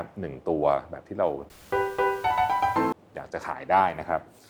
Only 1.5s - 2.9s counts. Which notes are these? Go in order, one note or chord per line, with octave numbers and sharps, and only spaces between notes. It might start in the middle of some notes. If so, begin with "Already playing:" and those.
G4 B4
G4 B4
F#5 A5
B5
F#5 A5
G5 B5
G5 B5
E3 A3 C4 A5 C6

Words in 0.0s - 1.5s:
1 ตัวแบบที่เรา